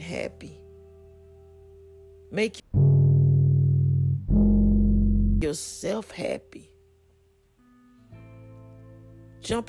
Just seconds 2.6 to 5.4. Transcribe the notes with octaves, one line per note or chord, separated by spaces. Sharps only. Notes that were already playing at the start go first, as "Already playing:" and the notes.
G2 C#3
F#1 E3 G#3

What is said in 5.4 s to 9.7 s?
yourself happy. Jump